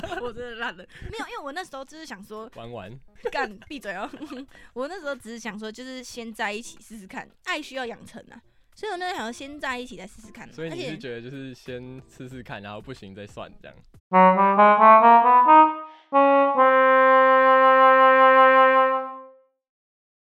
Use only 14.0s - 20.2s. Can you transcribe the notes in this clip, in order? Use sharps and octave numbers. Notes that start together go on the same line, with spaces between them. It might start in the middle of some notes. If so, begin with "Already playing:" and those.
F#3
G3
G#3
A3
A#3
B3
D#4
C#4
C4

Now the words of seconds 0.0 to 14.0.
我真的烂人，没有，因为我那时候只是想说，玩玩，干闭嘴哦！我那时候只是想说，就是先在一起试试看，爱需要养成啊，所以我那时候想要先在一起再试试看。所以你是觉得就是先试试看，然后不行再算这样，